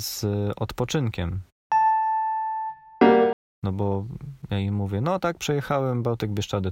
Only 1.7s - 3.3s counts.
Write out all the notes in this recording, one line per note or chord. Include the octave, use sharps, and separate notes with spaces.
A5
G3 A#3 F#5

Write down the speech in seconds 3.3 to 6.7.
No bo ja im mówię, no tak, przejechałem Bałtyk Bieszczady